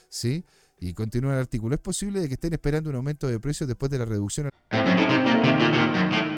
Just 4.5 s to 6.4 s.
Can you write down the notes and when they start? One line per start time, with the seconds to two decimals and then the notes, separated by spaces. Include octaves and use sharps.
4.74 A2 C4
4.86 F#2 C#4
4.97 A2 D#4
5.09 C3 D#4
5.17 C4
5.26 A#2 A#3
5.34 A3
5.43 C3 D#3
5.60 A#2 F3
5.74 C3
5.77 A#2 D#3
5.95 F#2
6.13 A2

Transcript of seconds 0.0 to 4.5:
¿Sí? Y continúa el artículo. Es posible de que estén esperando un aumento de precios después de la reducción a